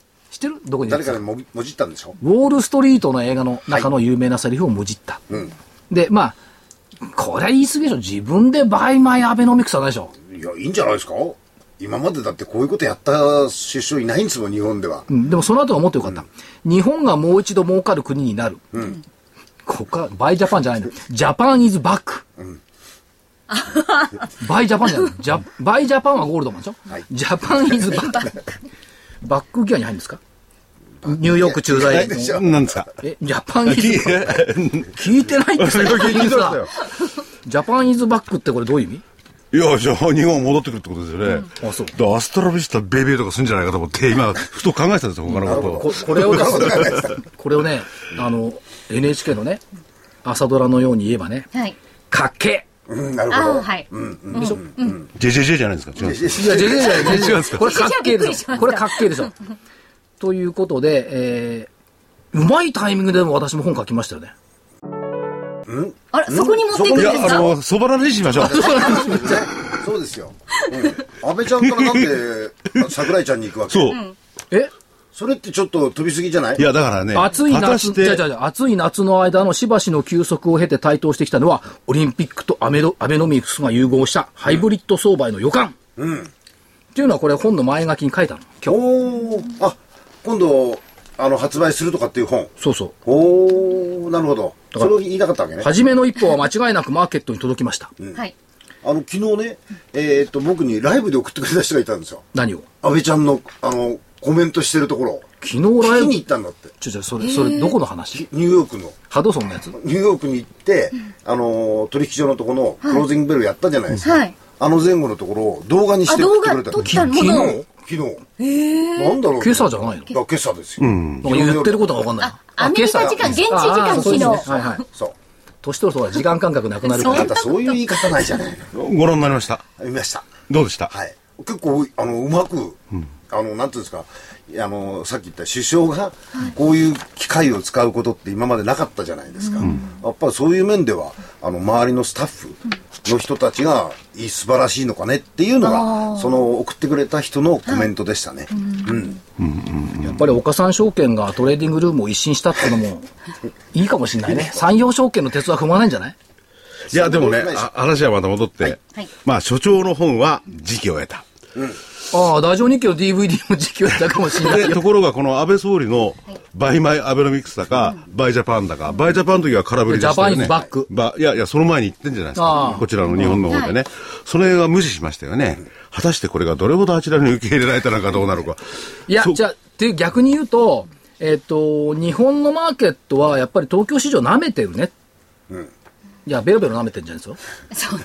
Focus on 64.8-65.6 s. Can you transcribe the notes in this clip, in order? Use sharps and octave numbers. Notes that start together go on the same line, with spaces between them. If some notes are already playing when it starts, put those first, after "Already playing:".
D3 F#3 A3
A4
C#5
B4
A4
B4
C#5